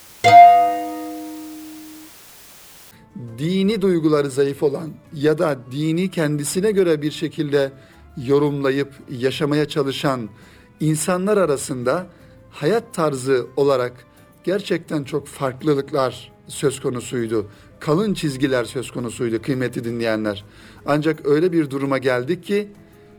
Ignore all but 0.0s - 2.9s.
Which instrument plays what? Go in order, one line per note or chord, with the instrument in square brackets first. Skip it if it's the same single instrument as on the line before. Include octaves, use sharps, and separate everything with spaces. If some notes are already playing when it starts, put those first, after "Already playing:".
[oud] D#4 B4 F5